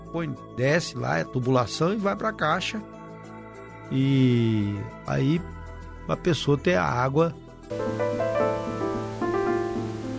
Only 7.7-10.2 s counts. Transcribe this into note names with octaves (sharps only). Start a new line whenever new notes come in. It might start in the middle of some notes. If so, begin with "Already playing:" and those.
Already playing: A2 B4 D5
A4 C5
A2
B4 D5
A2
C5 E5
D5
A2 A4 C5
A2
E4 G4
A2
A2 F4
G4
A2 F4
A2
C4